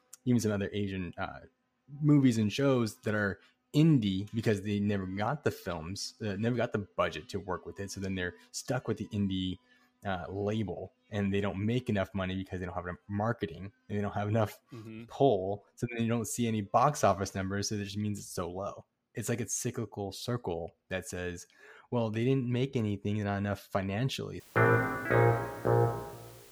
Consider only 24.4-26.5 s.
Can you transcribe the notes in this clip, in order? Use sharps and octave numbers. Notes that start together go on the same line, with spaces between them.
A#1 A2 E3 C4 D4
E4
A#1 A#2 C#4 D#4
A#1 A#2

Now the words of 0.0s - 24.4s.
even some other asian uh, movies and shows that are indie because they never got the films, uh, never got the budget to work with it. So then they're stuck with the indie uh, label and they don't make enough money because they don't have enough marketing and they don't have enough mm-hmm. pull. So then you don't see any box office numbers. So that just means it's so low. It's like a cyclical circle that says, well, they didn't make anything, not enough financially.